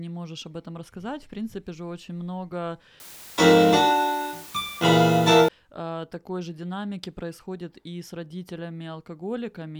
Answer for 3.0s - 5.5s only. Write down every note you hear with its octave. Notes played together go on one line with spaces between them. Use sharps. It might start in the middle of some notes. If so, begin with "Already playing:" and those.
F2 G#2 A#3 C4 C#5 B5
D4 F#4
D6
E2 A#2 C#3 B5
E2 A#3 E4 A5